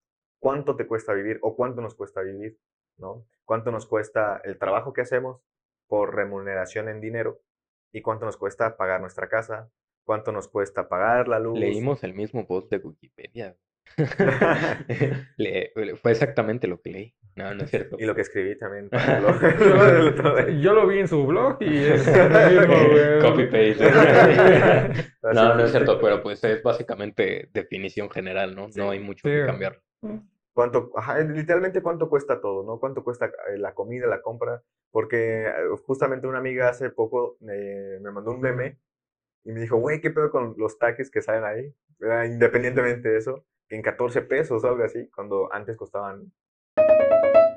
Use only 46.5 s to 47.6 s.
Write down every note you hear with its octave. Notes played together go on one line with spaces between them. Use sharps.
D#5
D#5
C#5
E5
C#5
E5